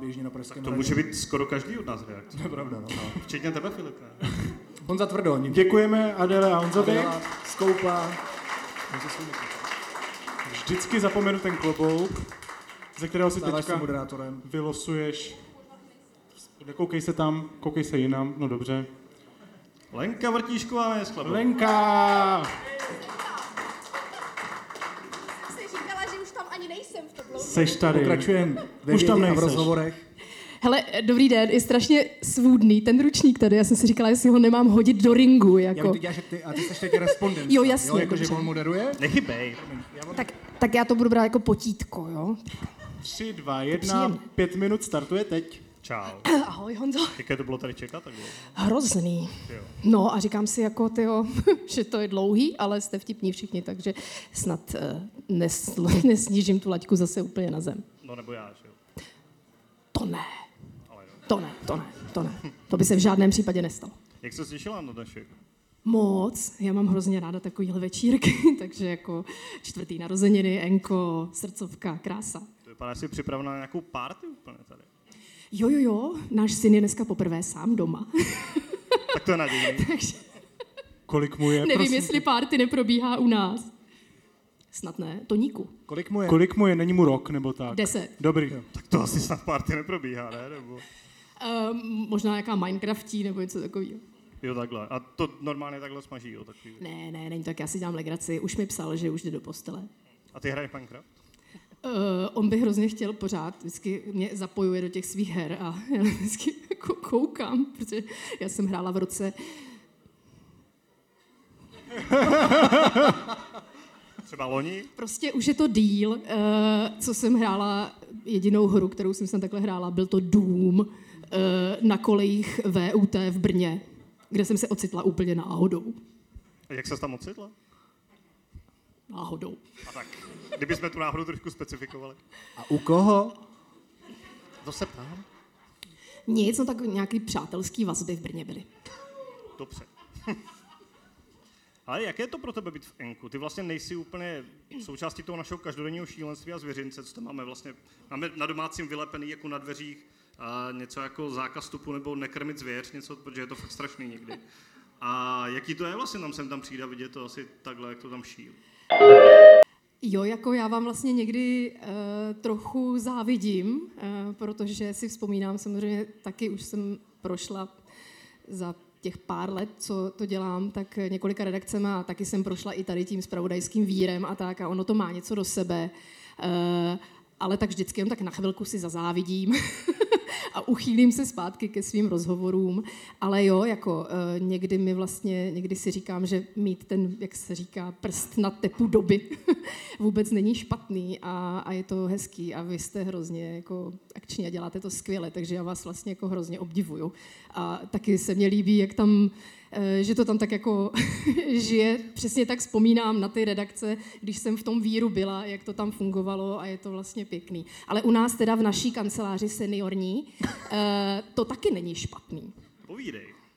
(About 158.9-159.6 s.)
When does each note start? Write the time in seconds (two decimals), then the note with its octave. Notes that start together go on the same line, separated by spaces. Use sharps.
158.92 F5
159.00 G#4
159.09 C5
159.17 D5
159.26 D#5